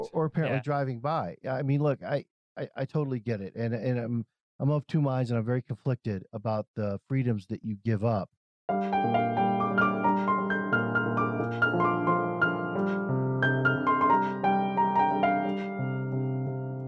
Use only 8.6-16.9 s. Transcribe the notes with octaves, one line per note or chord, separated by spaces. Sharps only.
G3 F5
G5
A#2
F5
G3 G5
D6
G3
F6
D6
G3 A#5
C6
G3
G6
A#2 F6
F6
A#2
D6
A#2
F6
F3
C6
D6
F3 C6
F3 F6
G3
C3
C3 G6
F6
C3
C6
C6
G3 A#5
G3 G5
G3 A#5
A#5
G5
G3
F5
G3
C3
C3
C3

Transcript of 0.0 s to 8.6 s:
Or, or apparently Yeah. driving by. I mean, look, I, I, I totally get it, and and I'm I'm of two minds, and I'm very conflicted about the freedoms that you give up.